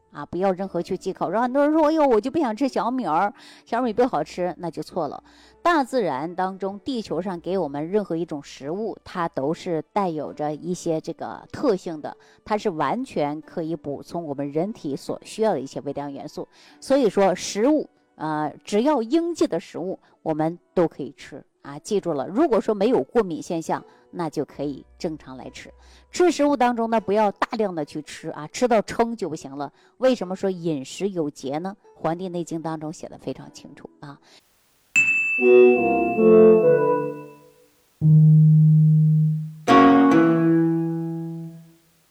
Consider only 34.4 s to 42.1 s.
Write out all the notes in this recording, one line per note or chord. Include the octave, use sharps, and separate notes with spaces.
E7
B3 F#4
C2 A#3 F4
F3 A3
D3 B4
D#3
A#3 C#4 F#4
E3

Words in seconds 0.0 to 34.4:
啊，不要任何去忌口。然后很多人说：“哎呦，我就不想吃小米儿，小米不好吃。”那就错了。大自然当中，地球上给我们任何一种食物，它都是带有着一些这个特性的，它是完全可以补充我们人体所需要的一些微量元素。所以说，食物啊，只要应季的食物，我们都可以吃。啊，记住了，如果说没有过敏现象，那就可以正常来吃。吃食物当中呢，不要大量的去吃啊，吃到撑就不行了。为什么说饮食有节呢？《黄帝内经》当中写的非常清楚啊。